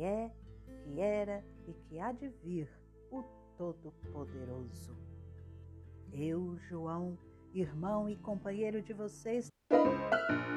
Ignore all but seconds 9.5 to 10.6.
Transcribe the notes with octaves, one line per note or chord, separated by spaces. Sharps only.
D4 E4 B4 D#5 F5 B5
C#2 C5
E5 F6 F#6
A#1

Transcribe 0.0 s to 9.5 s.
é, que era e que há de vir, o Todo-Poderoso. Eu, João, irmão e companheiro de vocês